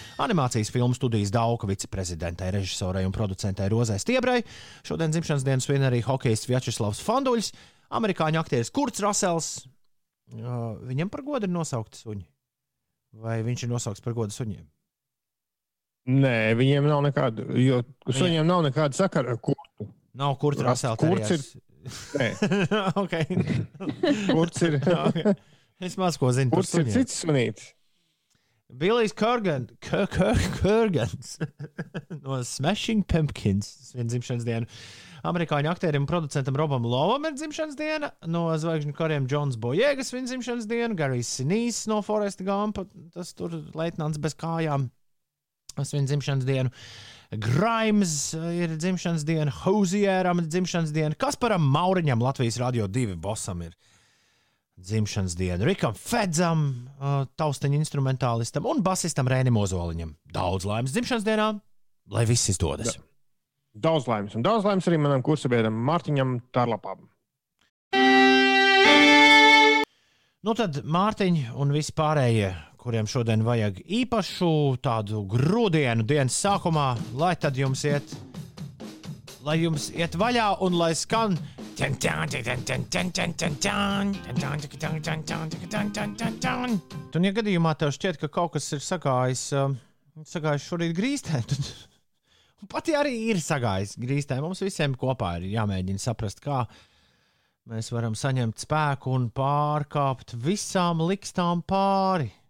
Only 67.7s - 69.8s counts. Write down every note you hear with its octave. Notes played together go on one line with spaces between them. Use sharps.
C4 G4
D4 A4